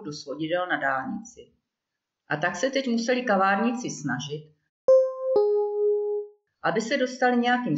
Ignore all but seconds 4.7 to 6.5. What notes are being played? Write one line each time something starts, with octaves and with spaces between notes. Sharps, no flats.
C5
G#4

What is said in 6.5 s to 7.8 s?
aby se dostali nějakým